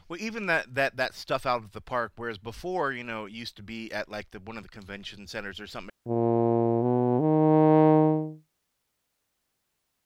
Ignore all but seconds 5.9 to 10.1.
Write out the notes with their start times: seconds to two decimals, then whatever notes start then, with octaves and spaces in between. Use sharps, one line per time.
6.07 A#2
6.82 B2
7.20 D#3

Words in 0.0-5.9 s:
Well, even that that that stuff out at the park, whereas before, you know, it used to be at like the one of the convention centers or something.